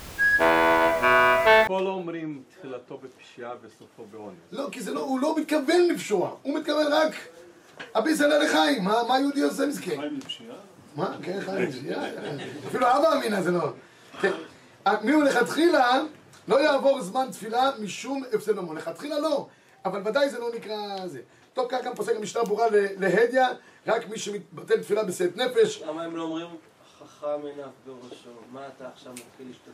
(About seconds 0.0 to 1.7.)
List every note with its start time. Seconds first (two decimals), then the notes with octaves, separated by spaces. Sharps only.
0.19 G#6
0.40 E2 E5
1.02 B2 E5
1.46 A3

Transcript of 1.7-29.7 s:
פה לא אומרים תחילתו בפשיעה וסופו בעונש. לא, כי זה לא, הוא לא מתכוון לפשוע, הוא מתכוון רק אביסלע לחיים, מה, מה יהודי עושה מסכן? חיים לפשיעה? מה? כן, חיים, שנייה, אפילו אבא אמינה זה לא. כן. מי הוא לכתחילה, לא יעבור זמן תפילה משום הפסד ממון. לכתחילה לא, אבל ודאי זה לא נקרא זה. טוב, כך גם פוסק המשנה ברורה ל- להדיא, רק מי שמתבטל תפילה בשאת נפש. למה הם לא אומרים חכם עיניו בראשו? מה אתה עכשיו מתחיל לשתות?